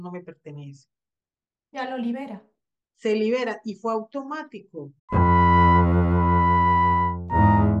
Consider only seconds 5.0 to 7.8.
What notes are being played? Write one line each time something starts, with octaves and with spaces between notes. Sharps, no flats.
F2 B5
B5
E2 G#2 A#5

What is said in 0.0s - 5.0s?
no me pertenece, Ya lo libera. se libera y fue automático.